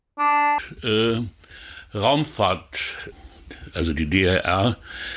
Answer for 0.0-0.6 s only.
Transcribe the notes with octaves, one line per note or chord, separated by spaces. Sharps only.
D4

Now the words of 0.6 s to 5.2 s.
äh, Raumfahrt, also die DRR,